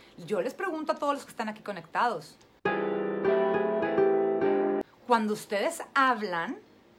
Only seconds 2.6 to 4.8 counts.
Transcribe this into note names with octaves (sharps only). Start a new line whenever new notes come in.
E3 G3 C4 F4 G#4
A2 F#3 A3 C4 E4 G4
G#4
E3 A3 C4 G#4
G4
D3 F3 G#3 C4 G4